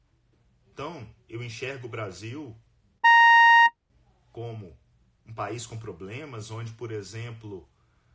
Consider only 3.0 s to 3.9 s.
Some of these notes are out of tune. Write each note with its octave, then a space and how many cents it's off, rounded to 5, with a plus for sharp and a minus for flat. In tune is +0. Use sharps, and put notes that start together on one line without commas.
A#5 +0